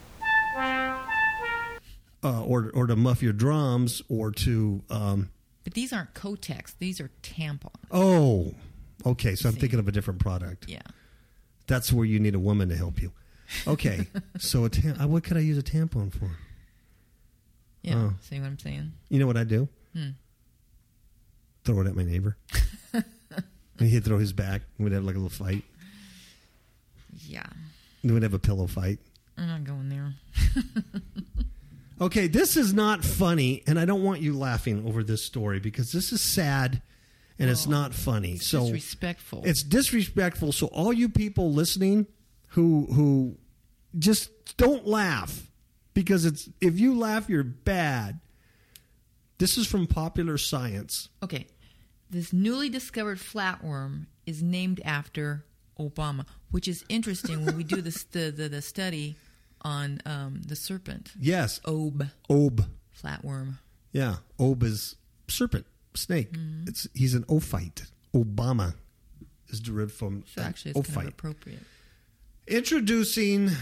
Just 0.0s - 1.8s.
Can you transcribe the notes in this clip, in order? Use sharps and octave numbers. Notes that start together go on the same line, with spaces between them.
A5
C4
A5
A#4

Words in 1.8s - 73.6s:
uh, or or to muff your drums, or to um, But these aren't Kotex. These are tampons. oh, okay. So I'm See. thinking of a different product. Yeah. That's where you need a woman to help you. Okay, so a tam- uh, what could I use a tampon for? Yeah. Oh. See what I'm saying? You know what I do? Hmm. Throw it at my neighbor. and he'd throw his back. and We'd have like a little fight. Yeah. And we'd have a pillow fight. I'm not going there. Okay, this is not funny, and I don't want you laughing over this story because this is sad and it's not funny. It's so disrespectful. it's disrespectful. So all you people listening who who just don't laugh because it's if you laugh you're bad. This is from Popular Science. okay. This newly discovered flatworm is named after Obama, which is interesting when we do this the, the, the study on um, the serpent. Yes, Ob Ob. flatworm. Yeah, Ob is serpent, snake. Mm-hmm. It's he's an ophite. Obama is derived from So actually, it's kind ophite. of appropriate. Introducing